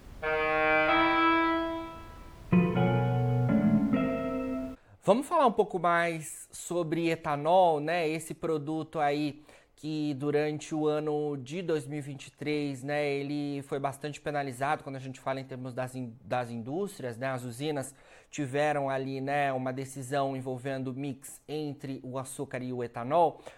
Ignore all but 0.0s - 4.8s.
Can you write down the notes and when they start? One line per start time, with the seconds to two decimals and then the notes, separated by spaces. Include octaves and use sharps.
0.23 D#3
0.87 E4
2.52 F3 F#3 F4 A4 B4
2.74 B2 A4 A#4 C#5 F#5 G#5
3.49 E3 G#3 A3 C#4 D4
3.93 C4 A#4 C5 E5